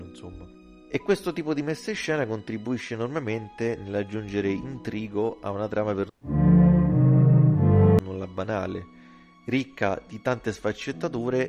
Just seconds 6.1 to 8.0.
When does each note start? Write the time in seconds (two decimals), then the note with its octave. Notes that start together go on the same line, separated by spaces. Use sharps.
6.25 D2 D3 F3
6.90 C3 D#3 F#3
7.55 G2 D3 F3 A3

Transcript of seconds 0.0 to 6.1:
insomma. E questo tipo di messa in scena contribuisce enormemente nell'aggiungere intrigo a una trama per